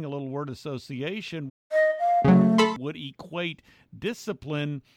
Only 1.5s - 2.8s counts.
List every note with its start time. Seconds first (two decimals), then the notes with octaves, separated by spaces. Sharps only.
1.72 D#5
1.99 F5
2.25 C#3 F#3 A3
2.58 A4 B5 C6